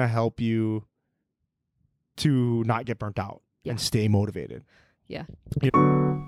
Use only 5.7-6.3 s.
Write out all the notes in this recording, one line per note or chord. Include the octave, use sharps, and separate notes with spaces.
D3 F#3 B3 C#6